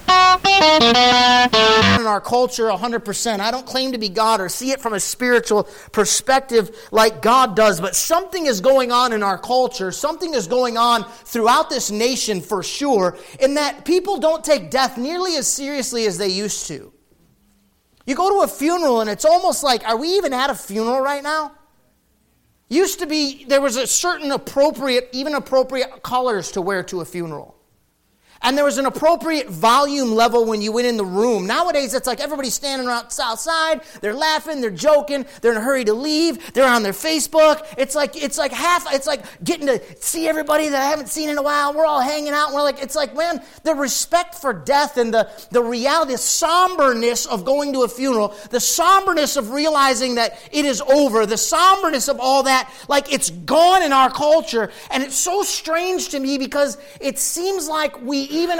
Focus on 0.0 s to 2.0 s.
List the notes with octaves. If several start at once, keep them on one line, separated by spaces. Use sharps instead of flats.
F#4
G4
D#4
A#3
B3
B3
A3
G2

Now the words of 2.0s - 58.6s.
in our culture 100%. I don't claim to be God or see it from a spiritual perspective like God does, but something is going on in our culture. Something is going on throughout this nation for sure, in that people don't take death nearly as seriously as they used to. You go to a funeral and it's almost like, are we even at a funeral right now? Used to be, there was a certain appropriate, even appropriate colors to wear to a funeral. And there was an appropriate volume level when you went in the room. Nowadays, it's like everybody's standing around outside. They're laughing. They're joking. They're in a hurry to leave. They're on their Facebook. It's like it's like half. It's like getting to see everybody that I haven't seen in a while. We're all hanging out. we're like, it's like, man, the respect for death and the the reality, the somberness of going to a funeral, the somberness of realizing that it is over, the somberness of all that, like it's gone in our culture, and it's so strange to me because it seems like we even